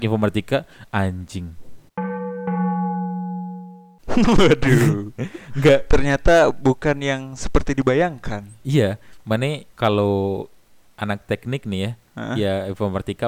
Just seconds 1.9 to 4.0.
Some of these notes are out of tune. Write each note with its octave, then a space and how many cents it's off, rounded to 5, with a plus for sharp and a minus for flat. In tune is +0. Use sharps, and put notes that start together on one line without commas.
F#3 +15
F#3 -40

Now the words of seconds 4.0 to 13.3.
waduh Enggak. ternyata bukan yang seperti dibayangkan Iya, mana kalau anak teknik nih ya, Heeh. ya informatika